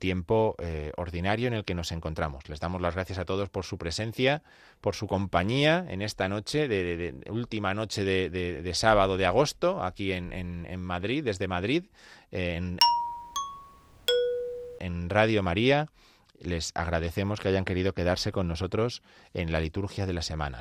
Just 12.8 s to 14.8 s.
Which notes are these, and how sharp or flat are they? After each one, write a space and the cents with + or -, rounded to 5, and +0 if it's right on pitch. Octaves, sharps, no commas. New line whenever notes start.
A#5 +30
C#6 +5
B4 -20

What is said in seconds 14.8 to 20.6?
en Radio María les agradecemos que hayan querido quedarse con nosotros en la liturgia de la semana.